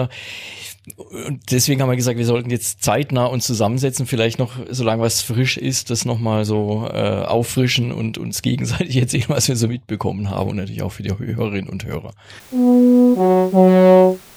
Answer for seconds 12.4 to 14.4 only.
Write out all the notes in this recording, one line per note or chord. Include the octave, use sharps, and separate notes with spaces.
B3
F#3
F#3